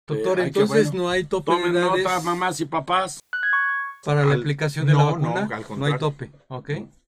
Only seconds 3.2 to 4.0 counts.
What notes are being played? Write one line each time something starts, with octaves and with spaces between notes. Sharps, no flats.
F#6
G#6
C#6